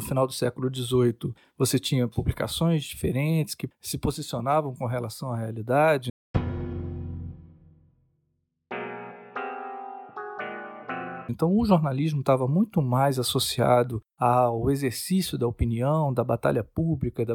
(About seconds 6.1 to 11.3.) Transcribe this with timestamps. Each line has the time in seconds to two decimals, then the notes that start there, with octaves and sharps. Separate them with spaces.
6.34 F1 F2 D#3 B3
8.71 B2 F#3 G#3 A#3 G#4
9.36 B3 C4 G4 G#4 D#5 F5
10.16 F#4 G#4
10.39 A#2 D#3 G#3 D5 F#5
10.88 F2 B2 C4 E5 F#5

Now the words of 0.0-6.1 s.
final do século XVIII você tinha publicações diferentes que se posicionavam com relação à realidade.